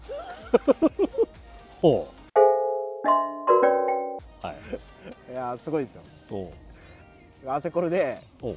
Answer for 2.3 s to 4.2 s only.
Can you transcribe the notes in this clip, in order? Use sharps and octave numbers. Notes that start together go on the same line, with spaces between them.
G#4 A4 C5 E5 F5 G#5
D4 D#5 E5 C6
F#4 A#4 B4 D5 A#5 C6
C#4 B4 C#5 D5 G5
G5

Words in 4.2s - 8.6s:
う。はいいやーすごいですよ。アセコルで、